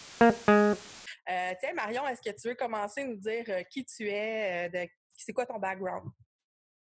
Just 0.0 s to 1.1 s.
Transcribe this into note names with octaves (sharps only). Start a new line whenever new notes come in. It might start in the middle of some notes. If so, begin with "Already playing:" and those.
A#3
G#3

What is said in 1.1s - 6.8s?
tiens, Marion, est-ce que tu veux commencer à nous dire qui tu es, de c'est quoi ton background?